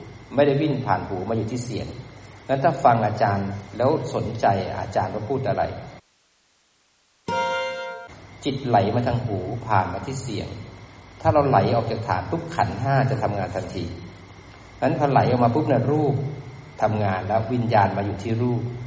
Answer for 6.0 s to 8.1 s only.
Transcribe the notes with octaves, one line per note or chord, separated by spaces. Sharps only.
A#4 C5 F5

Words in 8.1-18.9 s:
จิตไหลมาทางหูผ่านมาที่เสียงถ้าเราไหลออกจากฐานทุกขันห้าจะทำงานทันทีนั้นพอไหลออกมาปุ๊บเนี่ยรูปทำงานแล้ววิญญาณมาอยู่ที่รูป